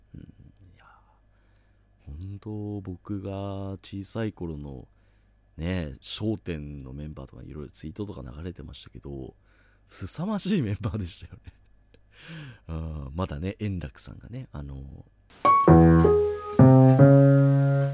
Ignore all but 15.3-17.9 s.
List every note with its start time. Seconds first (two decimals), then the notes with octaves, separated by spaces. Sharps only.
15.45 C#6
15.68 E2
16.04 G#4
16.59 C3
16.99 C#3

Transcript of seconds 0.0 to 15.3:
うん、いや、本当僕が小さい頃の、ね、商店のメンバーとかいろいろツイートとか流れてましたけど、凄まじいメンバーでしたよね。あ まだね、円楽さんがね、あの、